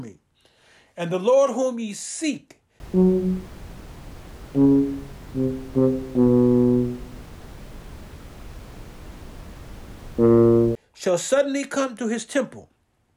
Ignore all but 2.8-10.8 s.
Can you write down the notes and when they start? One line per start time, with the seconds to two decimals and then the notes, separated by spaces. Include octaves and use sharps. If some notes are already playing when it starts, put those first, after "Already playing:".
2.94 F#3
4.56 C#3
5.36 C3
5.76 C3
6.16 B2
10.19 A#2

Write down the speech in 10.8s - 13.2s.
shall suddenly come to his temple